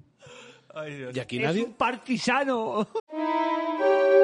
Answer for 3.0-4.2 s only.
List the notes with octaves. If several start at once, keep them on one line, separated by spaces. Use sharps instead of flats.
D#4 E4
G4 C#5 G5